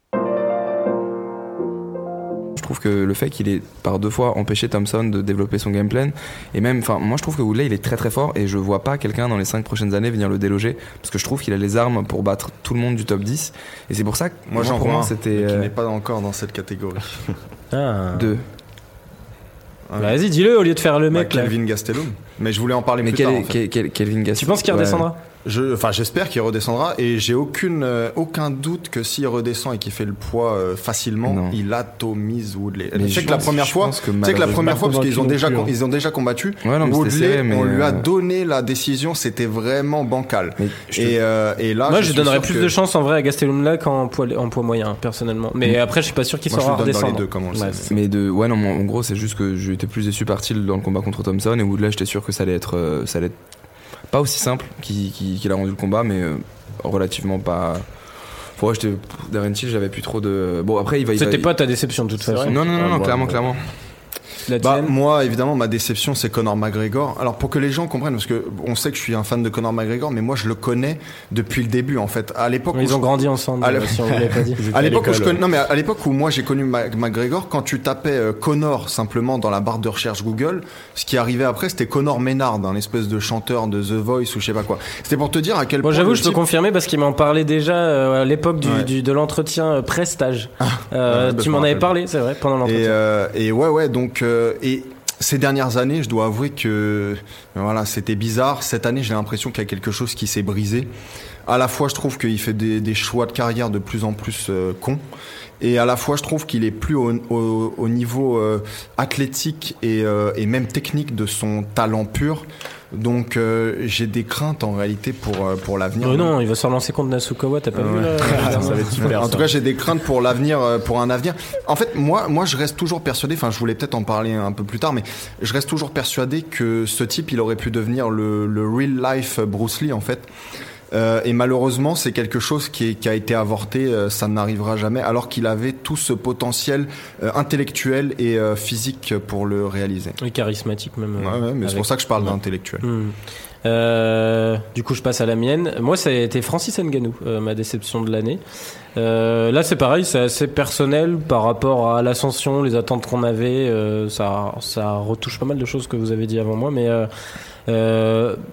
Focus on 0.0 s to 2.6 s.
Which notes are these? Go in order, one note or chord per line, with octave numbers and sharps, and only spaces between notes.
C2 A#2 A#3 C5
D5
D5
F5
D5
C2 A#2 A#3 C5
F2 F3 A#3
C5
F5
F5
F1 F2 F3 C5